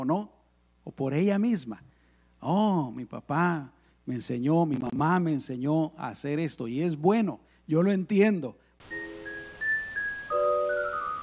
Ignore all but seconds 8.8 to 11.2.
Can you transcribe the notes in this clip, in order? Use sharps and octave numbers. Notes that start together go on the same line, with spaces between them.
E4 G#4 C5 A#6
G#6
A6
G#6
F#4 B4 D5 D#6
F#6
F6
E6
D#6
D6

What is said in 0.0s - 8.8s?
¿no? O por ella misma. Oh, mi papá me enseñó, mi mamá me enseñó a hacer esto y es bueno, yo lo entiendo,